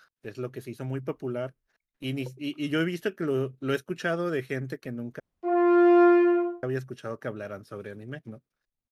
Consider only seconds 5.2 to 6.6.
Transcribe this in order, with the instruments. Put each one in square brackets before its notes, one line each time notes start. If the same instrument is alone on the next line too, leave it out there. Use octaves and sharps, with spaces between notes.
[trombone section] F4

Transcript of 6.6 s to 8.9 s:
había escuchado que hablaran sobre anime, ¿no?